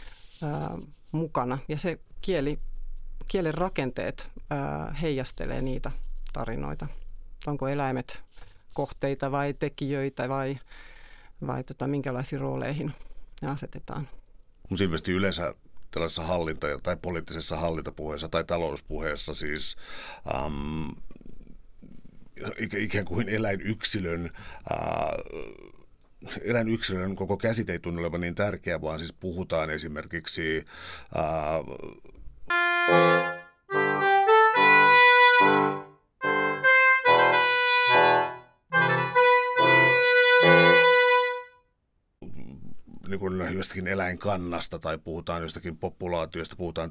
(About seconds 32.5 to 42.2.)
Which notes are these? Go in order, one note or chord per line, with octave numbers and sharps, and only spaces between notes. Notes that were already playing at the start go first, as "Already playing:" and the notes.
Already playing: F4
F2 E3
G2 D3 G4
G4
A4
G2 D3 B4
G2 D3
G2 D3 C5
C5
E2 B2 B4
C5
B4
E2 B2
F2 C3 E3 C5
B4
A4
B4
B4
F2 C3 E3 B4
F2 E3